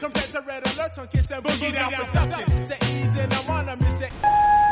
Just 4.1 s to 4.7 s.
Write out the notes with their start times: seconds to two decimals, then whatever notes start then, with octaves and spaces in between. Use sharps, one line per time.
4.24 G#5